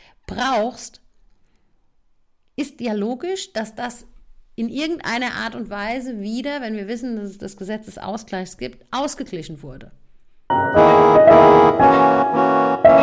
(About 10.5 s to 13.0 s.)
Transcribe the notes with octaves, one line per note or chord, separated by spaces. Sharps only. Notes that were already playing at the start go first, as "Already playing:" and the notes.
Already playing: A#5 F#6
E2 D#3 A#3 E4 G#4 D#5
D#5
E2 D#3 A#3 E4 G#4 E5
E3 A#3 C#4 F#4 G#5
E3 A#3 C#4 F#4
E3 A#3 C#4 E5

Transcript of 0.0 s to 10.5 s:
brauchst, ist ja logisch, dass das in irgendeiner Art und Weise wieder, wenn wir wissen, dass es das Gesetz des Ausgleichs gibt, ausgeglichen wurde.